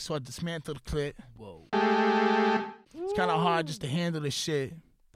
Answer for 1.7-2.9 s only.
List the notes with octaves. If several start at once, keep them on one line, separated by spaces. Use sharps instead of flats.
G#3 A3 G4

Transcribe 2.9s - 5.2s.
It's kind of hard just to handle this shit.